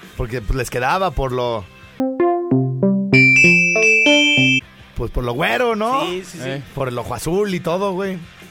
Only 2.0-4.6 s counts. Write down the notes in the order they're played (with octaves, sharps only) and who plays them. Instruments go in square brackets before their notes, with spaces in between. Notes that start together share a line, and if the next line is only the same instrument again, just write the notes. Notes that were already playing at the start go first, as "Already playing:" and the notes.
Already playing: [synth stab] C4
F4
C3
G3
[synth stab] C3 [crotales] D7
[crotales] E7
[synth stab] F3
A3
[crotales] E7
[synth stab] D4 [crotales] G7
[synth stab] C3